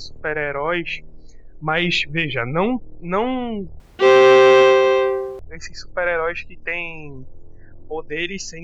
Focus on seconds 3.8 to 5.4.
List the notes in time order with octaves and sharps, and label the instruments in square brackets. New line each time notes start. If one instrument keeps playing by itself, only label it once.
[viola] G4 C5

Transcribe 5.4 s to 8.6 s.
esses super-heróis que têm poderes sem